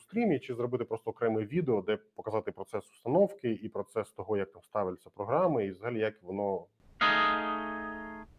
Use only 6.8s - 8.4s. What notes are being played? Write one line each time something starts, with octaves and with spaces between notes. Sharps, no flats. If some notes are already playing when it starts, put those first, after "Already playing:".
A3 D#4 G#4 D#5 F5